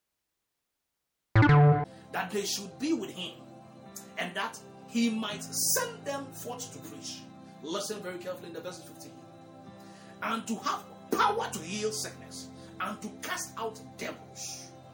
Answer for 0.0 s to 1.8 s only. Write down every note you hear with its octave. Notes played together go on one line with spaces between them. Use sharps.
A2
D4
D3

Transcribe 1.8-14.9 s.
that they should be with him, and that he might send them forth to preach. Listen very carefully in the verse 15. And to have power to heal sickness and to cast out devils.